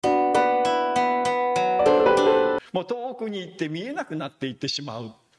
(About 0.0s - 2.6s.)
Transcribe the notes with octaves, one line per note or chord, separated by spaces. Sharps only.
B3 D4 F#4
B3 B4 D5
E4
B3
B3
F#3
D5
D4 A4 C5
A4
G4 B4
D4
A4 C5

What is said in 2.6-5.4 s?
もう遠くに行って見えなくなっていってしまう。